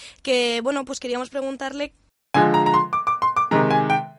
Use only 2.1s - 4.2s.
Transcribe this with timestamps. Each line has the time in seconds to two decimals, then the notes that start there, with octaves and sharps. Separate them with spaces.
2.34 D3 F3 G#3 G#5
2.54 A#5
2.66 A#5
2.74 C6
2.93 D6
3.07 D6
3.22 C6
3.36 D6
3.51 C3 D#3 G#3 A#5
3.71 G#5
3.90 G5